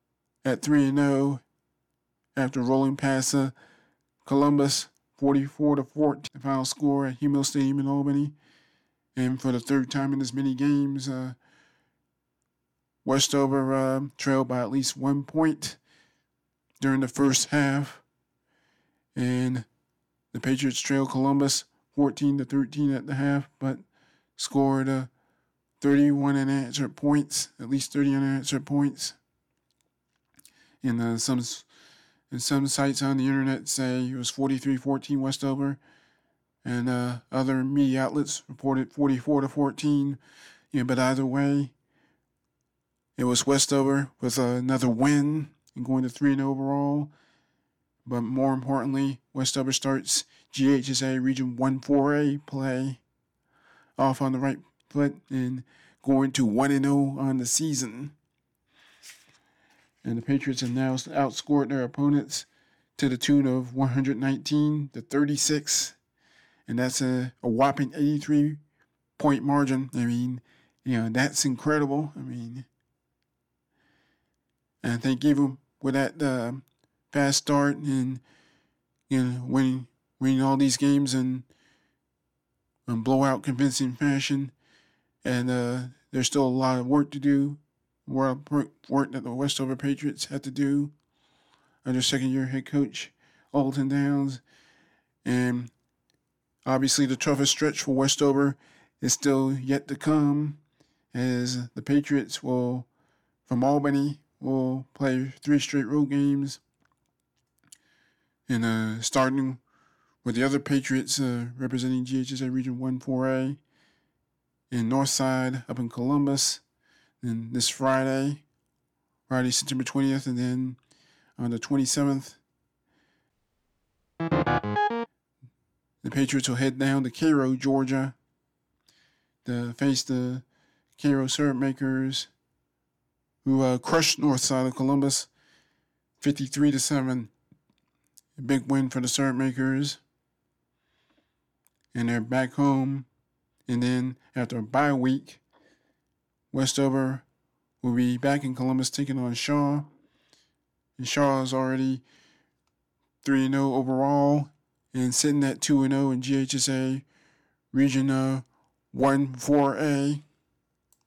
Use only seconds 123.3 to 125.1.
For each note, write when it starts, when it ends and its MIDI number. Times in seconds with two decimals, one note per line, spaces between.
124.20 124.27 52
124.31 124.42 40
124.31 124.42 50
124.31 124.42 51
124.31 124.42 53
124.31 124.42 60
124.47 124.58 39
124.47 124.58 47
124.47 124.58 65
124.47 124.58 74
124.47 124.58 78
124.47 124.58 80
124.64 124.75 44
124.76 124.87 68
124.76 124.87 80
124.90 125.03 58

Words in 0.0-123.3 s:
at three and zero oh after rolling past uh, Columbus 44 to 14, the final score at Hugh Mills Stadium in Albany. And for the third time in as many games, uh, Westover uh, trailed by at least one point during the first half. And the Patriots trailed Columbus 14 to 13 at the half, but scored uh, 31 unanswered points, at least 30 unanswered points. And uh, some and some sites on the internet say it was 43-14 Westover, and uh, other media outlets reported 44 to 14. Yeah, but either way, it was Westover with another win and going to 3 and overall. But more importantly, Westover starts GHSA Region 1 4A play off on the right and going to 1 0 on the season. And the Patriots have now outscored their opponents to the tune of 119 to 36. And that's a, a whopping 83 point margin. I mean, you know, that's incredible. I mean, and think even with that uh, fast start and, you know, winning, winning all these games in, in blowout convincing fashion, and uh, there's still a lot of work to do, work, work that the Westover Patriots have to do under second year head coach Alton Downs. And obviously, the toughest stretch for Westover is still yet to come as the Patriots will, from Albany, will play three straight road games. And uh, starting with the other Patriots uh, representing GHSA Region 1 4A in Northside up in Columbus. And this Friday, Friday, September 20th, and then on the 27th,